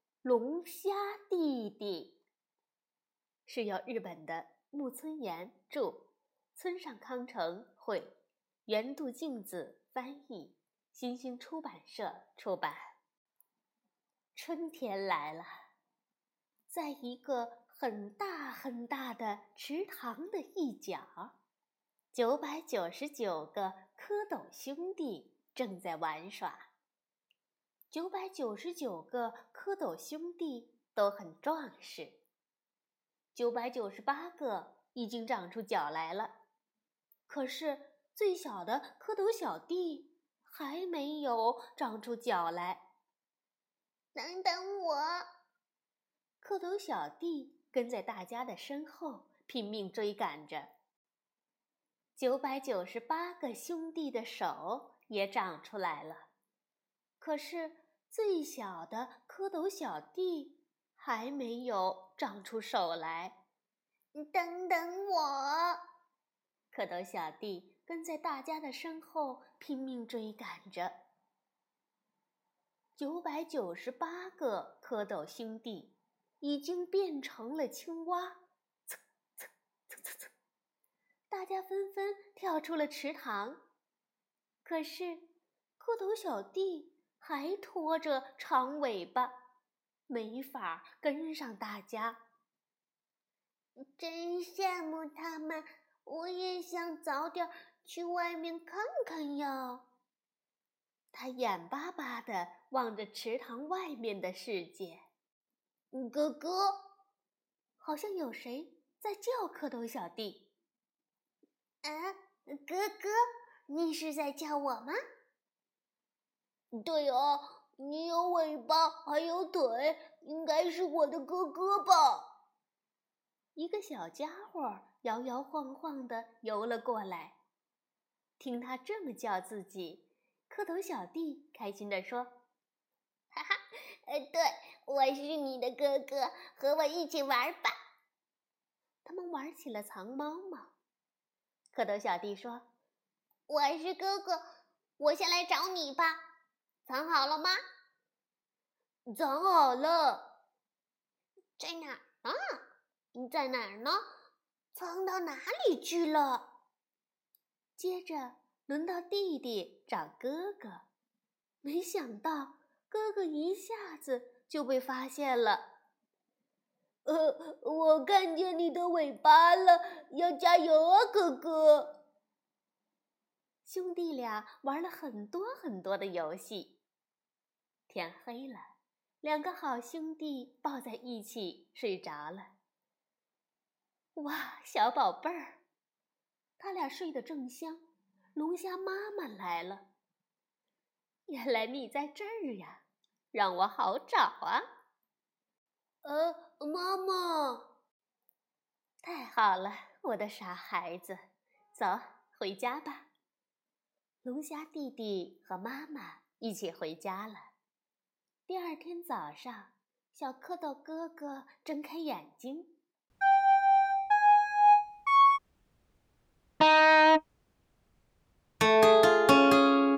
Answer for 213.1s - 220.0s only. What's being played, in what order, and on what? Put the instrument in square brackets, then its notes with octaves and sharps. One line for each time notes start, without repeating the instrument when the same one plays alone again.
[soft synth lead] G5
G#5
C#6
[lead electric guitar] D#4
[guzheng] A3
G#4
F4
C#4
G#4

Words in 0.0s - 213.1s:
龙虾弟弟是由日本的木村岩著，村上康成绘，原渡静子翻译，新兴出版社出版。春天来了，在一个很大很大的池塘的一角，九百九十九个蝌蚪兄弟正在玩耍。九百九十九个蝌蚪兄弟都很壮实，九百九十八个已经长出脚来了，可是最小的蝌蚪小弟还没有长出脚来。等等我！蝌蚪小弟跟在大家的身后拼命追赶着。九百九十八个兄弟的手也长出来了。可是，最小的蝌蚪小弟还没有长出手来。等等我！蝌蚪小弟跟在大家的身后拼命追赶着。九百九十八个蝌蚪兄弟已经变成了青蛙，蹭蹭蹭蹭蹭！大家纷纷跳出了池塘。可是，蝌蚪小弟。还拖着长尾巴，没法跟上大家。真羡慕他们，我也想早点去外面看看呀。他眼巴巴地望着池塘外面的世界。哥哥，好像有谁在叫蝌蚪小弟。啊，哥哥，你是在叫我吗？对啊，你有尾巴还有腿，应该是我的哥哥吧？一个小家伙摇摇晃晃地游了过来，听他这么叫自己，蝌蚪小弟开心地说：“哈哈，呃，对，我是你的哥哥，和我一起玩吧。”他们玩起了藏猫猫。蝌蚪小弟说：“我是哥哥，我先来找你吧。”藏好了吗？藏好了，在哪儿呢？你在哪儿呢？藏到哪里去了？接着轮到弟弟找哥哥，没想到哥哥一下子就被发现了。呃，我看见你的尾巴了，要加油啊，哥哥！兄弟俩玩了很多很多的游戏。天黑了，两个好兄弟抱在一起睡着了。哇，小宝贝儿，他俩睡得正香。龙虾妈妈来了，原来你在这儿呀，让我好找啊。呃，妈妈，太好了，我的傻孩子，走，回家吧。龙虾弟弟和妈妈一起回家了。第二天早上，小蝌蚪哥哥睁开眼睛，